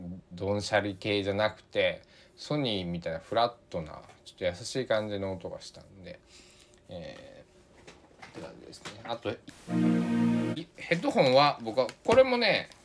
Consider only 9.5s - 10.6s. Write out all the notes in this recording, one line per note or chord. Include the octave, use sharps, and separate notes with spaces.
A#2 F3 A#3 D#4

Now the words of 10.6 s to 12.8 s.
ヘッドホンは僕はこれもね